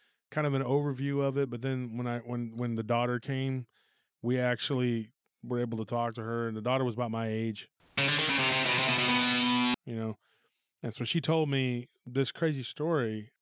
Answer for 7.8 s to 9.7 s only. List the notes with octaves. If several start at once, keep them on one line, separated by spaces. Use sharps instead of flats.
C#3
D3
D#3
C#3
C3
C3
B2
C3
B2
B2
B2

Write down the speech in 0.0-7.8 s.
kind of an overview of it. But then when I when when the daughter came, we actually were able to talk to her, and the daughter was about my age,